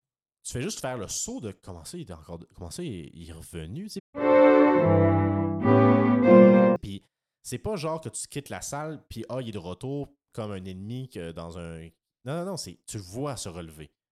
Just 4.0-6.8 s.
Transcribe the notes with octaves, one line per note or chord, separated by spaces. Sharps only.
D4 F#4 A4 C5
G2 E3
A2 B3 C#4 G4
B2 G3 A#3 F4 C5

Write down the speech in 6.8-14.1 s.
Puis c'est pas genre que tu quittes la salle, puis ah, il est de retour comme un ennemi que dans un. Non, non, non, c'est tu le vois se relever.